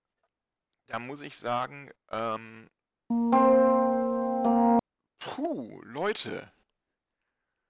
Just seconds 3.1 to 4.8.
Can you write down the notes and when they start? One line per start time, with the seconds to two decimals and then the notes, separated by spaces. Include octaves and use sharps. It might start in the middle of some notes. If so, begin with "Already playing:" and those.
Already playing: A#3
3.32 C4
4.44 A#3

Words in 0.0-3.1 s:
da muss ich sagen, ähm,